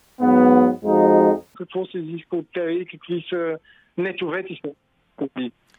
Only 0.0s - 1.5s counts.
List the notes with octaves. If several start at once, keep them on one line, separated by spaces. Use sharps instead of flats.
G#2 F#3 B3
F2 F3 G#3 D#4 F#4